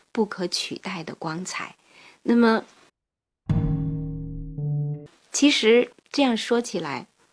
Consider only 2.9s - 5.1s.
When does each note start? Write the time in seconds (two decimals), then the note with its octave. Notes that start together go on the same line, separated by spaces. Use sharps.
3.49 D1 D#3 C#4
4.58 D3